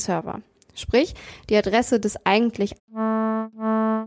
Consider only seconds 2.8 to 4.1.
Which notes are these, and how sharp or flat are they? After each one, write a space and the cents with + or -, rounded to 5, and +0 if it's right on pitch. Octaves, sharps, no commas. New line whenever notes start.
A3 +5
A3 +0